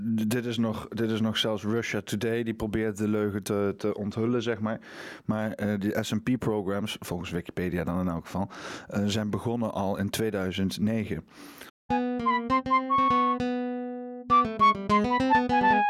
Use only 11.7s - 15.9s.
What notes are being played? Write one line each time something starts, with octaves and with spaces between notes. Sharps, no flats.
B3 G#5
A#3
C6
B5
C4 C6
C4 C6
C#6
C4
B3
B3
B3 D6
A3
G#3 C#6
G3
G#3 C6
B3
B5
C4
A5
B3
B3 G#5
G3 A5
G#3 G#5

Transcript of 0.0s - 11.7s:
dit, is nog, dit is nog zelfs Russia Today die probeert de leugen te, te onthullen, zeg maar. Maar uh, die S&P-programs, volgens Wikipedia dan in elk geval, uh, zijn begonnen al in 2009